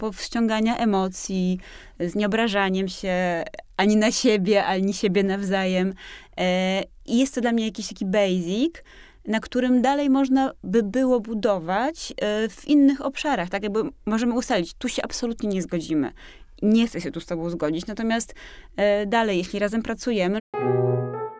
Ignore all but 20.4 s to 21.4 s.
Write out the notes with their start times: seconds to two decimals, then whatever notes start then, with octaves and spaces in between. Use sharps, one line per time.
20.54 G#4
20.61 B2 G4
20.87 G#4
21.13 A4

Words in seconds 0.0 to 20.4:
powściągania emocji, z nieobrażaniem się ani na siebie, ani siebie nawzajem. Y, I jest to dla mnie jakiś taki basic, na którym dalej można by było budować e, w innych obszarach. Tak jakby możemy ustalić, tu się absolutnie nie zgodzimy nie chcę się tu z tobą zgodzić. Natomiast e, dalej, jeśli razem pracujemy,